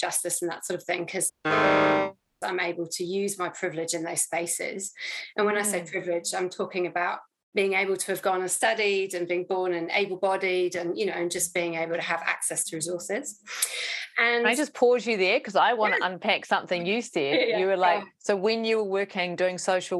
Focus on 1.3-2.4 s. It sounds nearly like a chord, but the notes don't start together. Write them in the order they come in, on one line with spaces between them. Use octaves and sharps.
D#3 G#2 A3 C3 G3